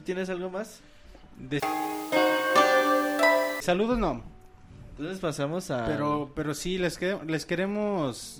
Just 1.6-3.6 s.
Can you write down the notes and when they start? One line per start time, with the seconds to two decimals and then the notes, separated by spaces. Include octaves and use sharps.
1.62 D#3 G#4
2.12 D#4 F#4 C5
2.55 D4 G4 D5 D6
3.19 E5 B5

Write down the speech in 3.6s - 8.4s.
saludos no. Entonces pasamos a Pero, pero sí, les, que- les queremos...